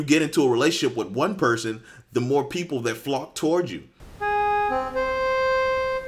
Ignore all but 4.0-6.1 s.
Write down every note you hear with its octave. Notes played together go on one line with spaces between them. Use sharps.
G#4
C4
C5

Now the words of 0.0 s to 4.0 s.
get into a relationship with one person, the more people that flock towards you